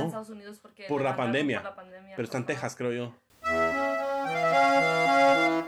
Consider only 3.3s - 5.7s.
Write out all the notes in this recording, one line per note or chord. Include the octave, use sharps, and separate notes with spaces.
E2 E5
C#4
C#4
E3 G5
F5
E5
C#4 F5
E3
C#4
E3